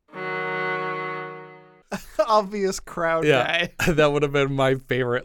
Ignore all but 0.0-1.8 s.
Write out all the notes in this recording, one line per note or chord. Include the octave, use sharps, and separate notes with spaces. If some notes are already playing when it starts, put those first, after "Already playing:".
D#3 F#3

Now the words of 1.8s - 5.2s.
obvious crowd Yeah, guy. that would have been my favorite.